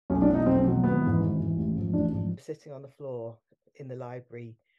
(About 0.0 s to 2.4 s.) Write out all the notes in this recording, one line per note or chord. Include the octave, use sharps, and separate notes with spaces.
B1 C#4
D4
B2 F#3
D#4
B1 C4
B2 F#3
G#1 B3
G#2 E3
G#1
G#2 E3
A1
G#2 F3
A1 D4
G#2 F3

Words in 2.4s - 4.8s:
sitting on the floor in the library